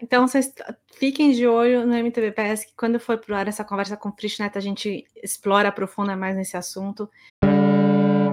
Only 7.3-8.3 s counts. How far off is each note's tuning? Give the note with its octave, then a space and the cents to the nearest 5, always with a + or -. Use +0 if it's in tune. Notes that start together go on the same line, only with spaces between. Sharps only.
D3 -30 G3 +25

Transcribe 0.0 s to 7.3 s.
Então vocês fiquem de olho no MTBPS que quando for pro ar essa conversa com o Frischnet a gente explora, aprofunda mais nesse assunto